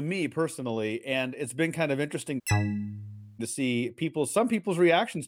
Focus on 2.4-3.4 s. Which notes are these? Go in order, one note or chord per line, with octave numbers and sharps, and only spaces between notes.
G#2 G#5 B6 E7